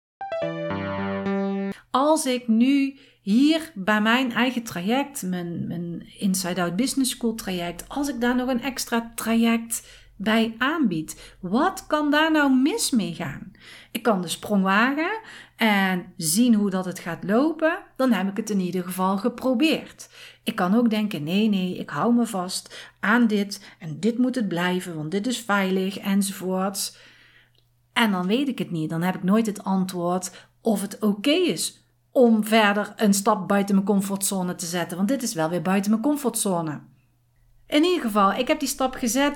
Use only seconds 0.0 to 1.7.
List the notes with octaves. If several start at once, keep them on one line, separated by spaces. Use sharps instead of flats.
G5
E5
E3 D5
G2
G3
G3